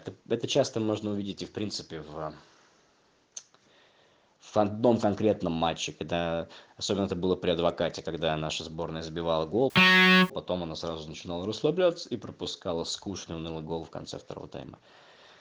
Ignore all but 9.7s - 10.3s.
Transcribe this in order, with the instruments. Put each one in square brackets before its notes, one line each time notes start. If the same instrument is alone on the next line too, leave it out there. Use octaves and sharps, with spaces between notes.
[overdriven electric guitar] F#3